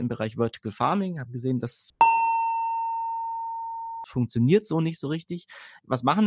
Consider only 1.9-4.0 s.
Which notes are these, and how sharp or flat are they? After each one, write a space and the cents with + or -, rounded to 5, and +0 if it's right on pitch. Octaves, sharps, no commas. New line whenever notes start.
A#5 -35